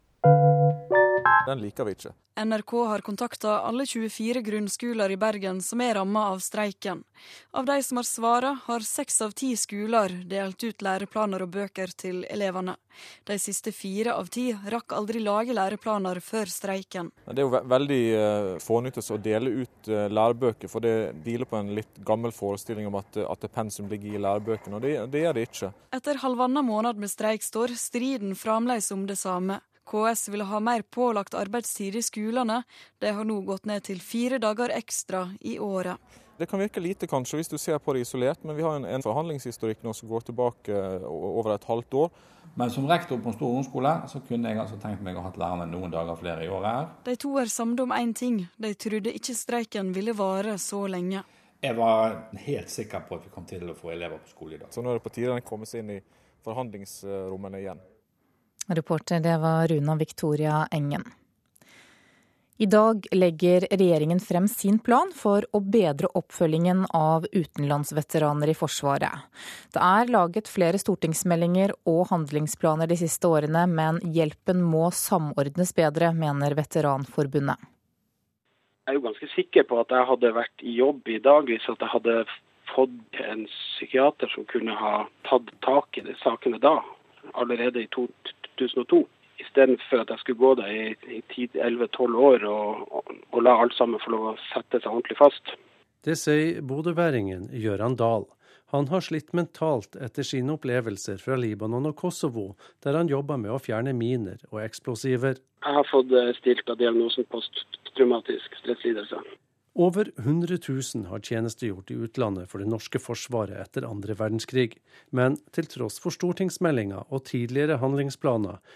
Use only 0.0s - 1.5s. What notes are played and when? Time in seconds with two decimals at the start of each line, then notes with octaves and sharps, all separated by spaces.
0.24 D3 B4 F5
0.91 F#4 D5 A#5 A6
1.25 G#5 A5 C6 E6 G6 G#6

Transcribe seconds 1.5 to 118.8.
den liker vi ikke. NRK har kontakta alle 24 grunnskoler i Bergen som er ramma av streiken. Av de som har svara, har seks av ti skoler delt ut læreplaner og bøker til elevene. De siste fire av ti rakk aldri lage læreplaner før streiken. Det er jo ve veldig uh, fånyttes å dele ut uh, lærebøker, for det hviler på en litt gammel forestilling om at, at pensum ligger i lærebøkene, og det, det gjør det ikke. Etter halvannen måned med streik står striden fremdeles om det samme. KS ville ha mer pålagt arbeidstid i skolene. De har nå gått ned til fire dager ekstra i året. Det kan virke lite kanskje hvis du ser på det isolert, men vi har en, en forhandlingshistorikk nå som går tilbake over et halvt år. Men som rektor på en stor ungdomsskole så kunne jeg altså tenkt meg å ha lærerne noen dager flere i året her. De to er samde om én ting. De trodde ikke streiken ville vare så lenge. Jeg var helt sikker på at vi kom til å få elever på skole i dag. Så nå er det på tide å komme seg inn i forhandlingsrommene igjen. Reporter det var Runa Victoria Engen. I dag legger regjeringen frem sin plan for å bedre oppfølgingen av utenlandsveteraner i Forsvaret. Det er laget flere stortingsmeldinger og handlingsplaner de siste årene, men hjelpen må samordnes bedre, mener Veteranforbundet. Jeg er jo ganske sikker på at jeg hadde vært i jobb i dag hvis jeg hadde fått en psykiater som kunne ha tatt tak i de sakene da, allerede i 2002 istedenfor at jeg skulle gå der i, i 11-12 år og, og, og, la alt sammen få lov å sette seg ordentlig fast. Det sier bodøværingen Gøran Dahl. Han har slitt mentalt etter sine opplevelser fra Libanon og Kosovo, der han jobber med å fjerne miner og eksplosiver. Jeg har fått eh, stilt av diagnosen posttraumatisk stresslidelse. Over 100 000 har tjenestegjort i utlandet for det norske forsvaret etter andre verdenskrig, men til tross for stortingsmeldinga og tidligere handlingsplaner